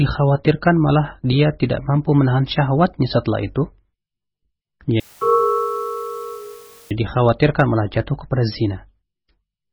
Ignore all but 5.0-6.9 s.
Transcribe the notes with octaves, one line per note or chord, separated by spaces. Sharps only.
G#4 A#4 C#6 E6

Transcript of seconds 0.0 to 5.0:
dikhawatirkan malah dia tidak mampu menahan syahwatnya setelah itu. Ya